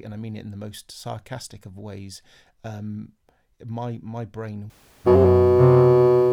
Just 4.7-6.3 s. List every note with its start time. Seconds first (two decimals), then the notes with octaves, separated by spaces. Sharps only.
5.06 F#2 B2
5.15 C3
5.24 B2
5.59 C3